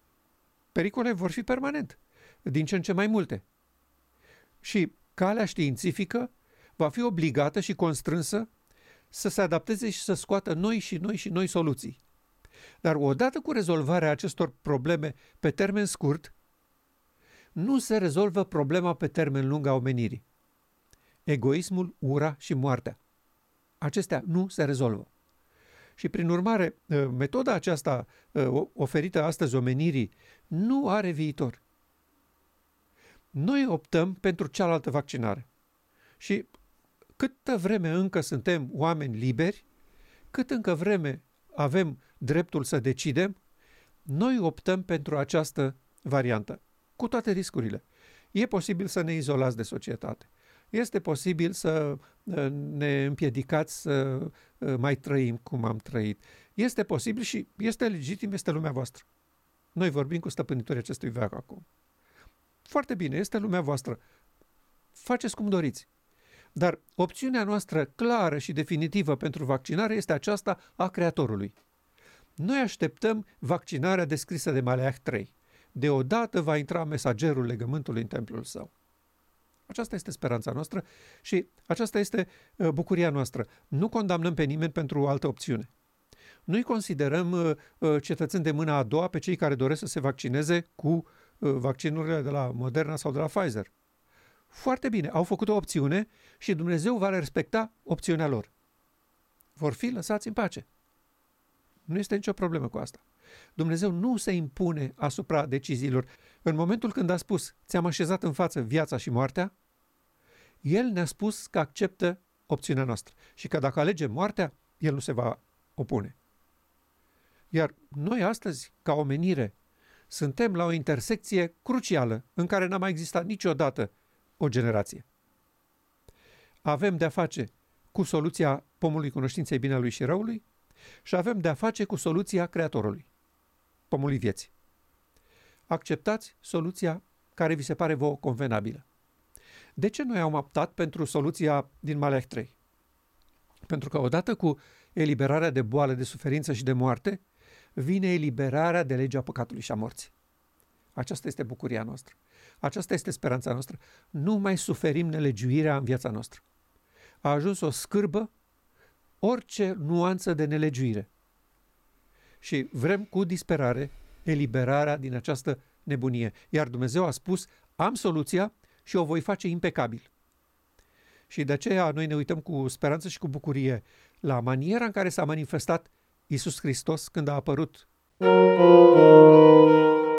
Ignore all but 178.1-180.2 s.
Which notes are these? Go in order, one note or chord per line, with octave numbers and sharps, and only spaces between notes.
F#3 A#4
F3 B4
D#3 A#4
B4
A#4